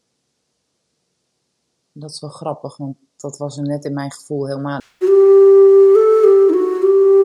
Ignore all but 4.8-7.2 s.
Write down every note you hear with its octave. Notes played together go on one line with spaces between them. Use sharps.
F#4
G4
A4
G4
D#4
F#4
G4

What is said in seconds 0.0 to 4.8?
Dat is wel grappig, want dat was er net in mijn gevoel helemaal